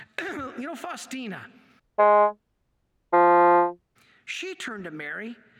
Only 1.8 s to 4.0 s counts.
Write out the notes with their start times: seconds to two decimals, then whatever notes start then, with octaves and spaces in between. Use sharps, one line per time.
1.99 G#3
3.13 F3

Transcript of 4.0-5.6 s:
she turned to Mary.